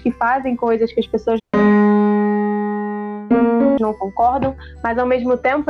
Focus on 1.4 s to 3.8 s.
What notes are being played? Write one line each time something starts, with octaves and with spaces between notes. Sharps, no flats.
G#3
A#3
C#4